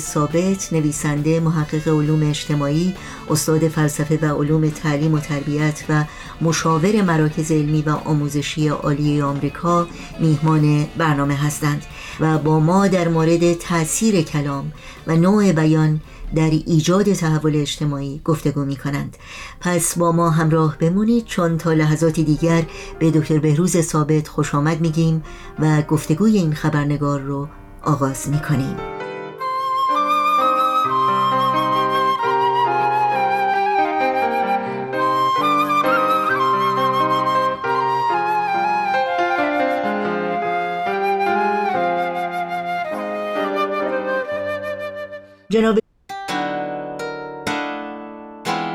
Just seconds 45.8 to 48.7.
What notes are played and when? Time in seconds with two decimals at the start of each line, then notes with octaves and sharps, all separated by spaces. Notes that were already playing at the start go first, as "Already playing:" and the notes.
46.09 G4
46.28 D3 F#3 B3 D#4 E4 F#4
46.99 A#4
47.47 A3 D4 E4 D#5 F5 F#5
48.45 E3 G#3 B3 C4 E4 F4